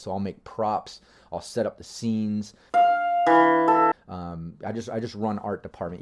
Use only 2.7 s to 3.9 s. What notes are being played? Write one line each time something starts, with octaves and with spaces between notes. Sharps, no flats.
F5
E3
A4